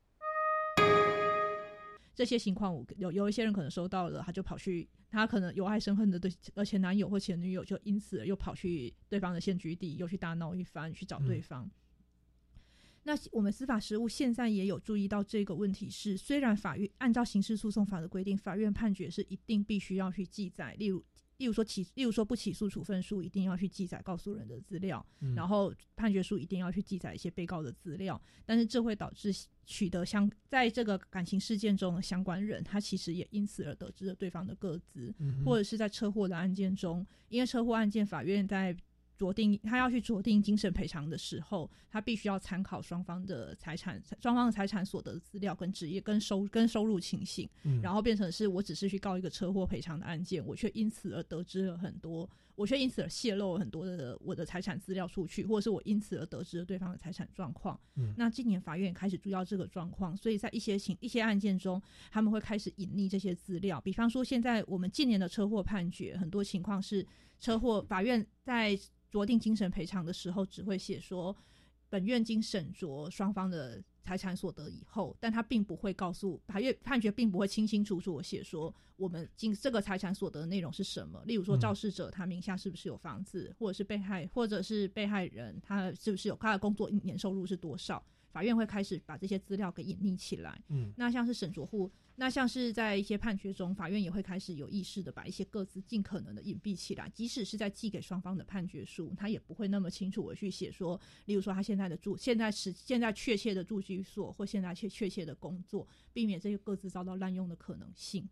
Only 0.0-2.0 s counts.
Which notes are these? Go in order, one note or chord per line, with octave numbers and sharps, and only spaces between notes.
D#5
G#4 D#5